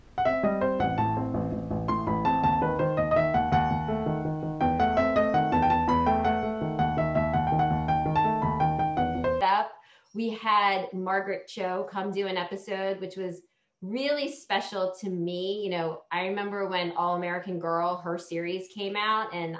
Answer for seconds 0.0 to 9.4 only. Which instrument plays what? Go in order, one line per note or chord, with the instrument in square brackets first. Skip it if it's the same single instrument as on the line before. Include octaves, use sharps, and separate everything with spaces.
[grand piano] F#5
C4 E5
G3 D#5
C4 C5
A1 F#5
A2 A5
C4
A1
A1
A1
A2 C6
A1 B5
C4 A5
D#2 A5
D#3 B4
D#3 C5
D#2 D#5
D#5
D#3 E5
D#2 F#5
D#2 F#5
D#2
A3
D#3
D#3
D#3
E2 G5
A3 F#5
C4 E5
A3 D#5
D#3 F#5
E2 A5
G5
E2 A5
E2 B5
A3 G5
A3 F#5
A3
D#3
D#2 F#5
D#3 E5
D#2 E5
D#2 F#5
G5
D#3
F#5
D#2
D#3 G5
D#3
A5
A3
D#2 B5
D#3 G5
D#3 G5
E2 F#5
E2
C5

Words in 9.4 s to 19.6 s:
up. We had Margaret Cho come do an episode, which was really special to me. You know, I remember when All American Girl, her series came out, and